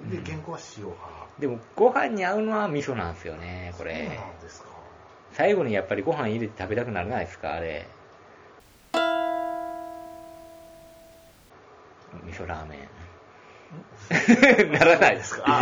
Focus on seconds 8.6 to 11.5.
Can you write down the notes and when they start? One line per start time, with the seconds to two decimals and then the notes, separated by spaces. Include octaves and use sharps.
8.94 E4 F5